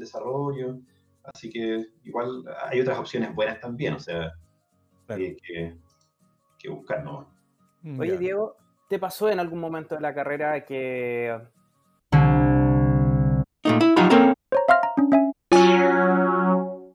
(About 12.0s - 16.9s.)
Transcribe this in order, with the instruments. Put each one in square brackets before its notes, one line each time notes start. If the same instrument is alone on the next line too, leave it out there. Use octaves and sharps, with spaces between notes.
[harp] C2 D3
[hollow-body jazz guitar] A#2 A3 D#4
E4
F3 F#3 D#4 F4 G4 B5
A#3 C4 C#4 A4 A#4
[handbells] C5 C#5 A#5
E5 F5 C6 F6 A#6
A#5
C#4 D4
C#4 E5 G#5
[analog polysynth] F#3 C#4 [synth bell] F4 G#5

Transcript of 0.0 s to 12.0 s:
desarrollo. Así que igual hay otras opciones buenas también, o sea, hay que, que, buscar, ¿no? Oye, Diego, ¿te pasó en algún momento de la carrera que